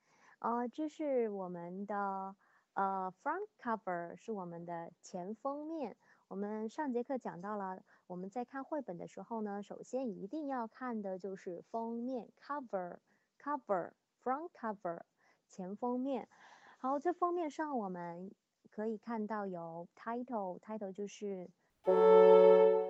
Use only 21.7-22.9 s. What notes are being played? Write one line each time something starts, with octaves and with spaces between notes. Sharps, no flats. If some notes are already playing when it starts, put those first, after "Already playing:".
F#3 A4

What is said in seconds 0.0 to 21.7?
呃，这是我们的 呃 front cover，是我们的前封面。我们上节课讲到了，我们在看绘本的时候呢，首先一定要看的就是封面 cover，cover front cover 前封面。好，这封面上我们 可以看到有 title，title 就是